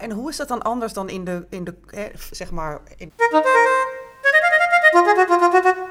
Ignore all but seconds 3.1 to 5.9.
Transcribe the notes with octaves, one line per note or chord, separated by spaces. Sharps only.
A#4
D#4
C5
A#4
C5
C#5
D#5
F5
D#5
F5
F5
D#5
F4
G#4
F#4
F4
F4
F#4
F#4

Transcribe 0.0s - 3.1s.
En hoe is dat dan anders dan in de, in de, hè, zeg maar, in